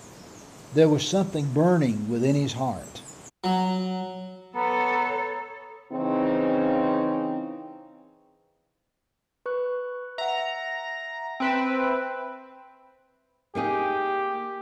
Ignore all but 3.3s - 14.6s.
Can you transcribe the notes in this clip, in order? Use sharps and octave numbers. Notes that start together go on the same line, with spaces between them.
F#3
B3 A4 C#5 A#5
C#3 E3 C4 C#4 D#4
B4 C#6 F#6
E5 F#5 A#5
C4 B4 E5 G5 F#6 D7
A#3 D#4 G4 G#4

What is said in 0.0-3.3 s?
There was something burning within his heart.